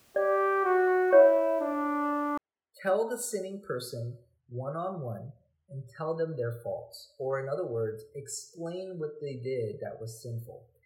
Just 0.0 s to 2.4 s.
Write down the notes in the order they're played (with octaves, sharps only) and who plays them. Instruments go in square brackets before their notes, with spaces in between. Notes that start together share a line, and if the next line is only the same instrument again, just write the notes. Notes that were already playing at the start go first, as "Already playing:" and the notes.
[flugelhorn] G4 [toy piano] D5
[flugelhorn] F#4
[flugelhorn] E4 [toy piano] C#5
[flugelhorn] D4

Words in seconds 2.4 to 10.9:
tell the sinning person one on one and tell them their faults. Or, in other words, explain what they did that was sinful.